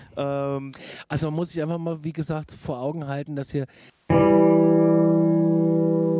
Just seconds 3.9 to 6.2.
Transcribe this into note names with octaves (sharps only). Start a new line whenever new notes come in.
E3 G3